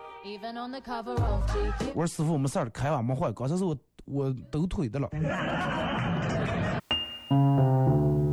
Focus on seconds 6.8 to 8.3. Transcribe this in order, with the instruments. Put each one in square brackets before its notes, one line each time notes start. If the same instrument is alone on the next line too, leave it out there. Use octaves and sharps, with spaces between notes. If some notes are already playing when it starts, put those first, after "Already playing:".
[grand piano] F7
C#3
C3
D2